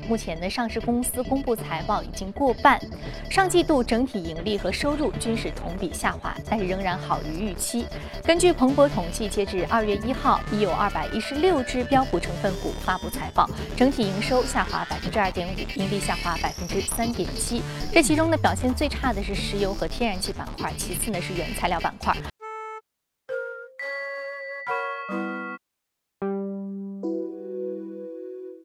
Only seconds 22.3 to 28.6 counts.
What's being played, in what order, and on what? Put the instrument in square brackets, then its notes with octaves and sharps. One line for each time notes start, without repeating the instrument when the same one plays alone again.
[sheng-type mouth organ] A4
[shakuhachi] A#4 [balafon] C5
[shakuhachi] C#5 [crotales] B6
[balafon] A#4 F#5 B5 [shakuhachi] C#5 [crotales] C#6 F6
[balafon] G3 E4 [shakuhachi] B3
[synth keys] G3
[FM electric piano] E4 F#4 B4